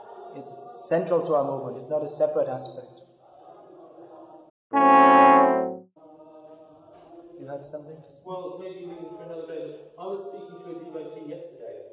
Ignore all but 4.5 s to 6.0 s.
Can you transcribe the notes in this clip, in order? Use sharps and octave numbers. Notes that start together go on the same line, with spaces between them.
A2 F#3 C4 C#4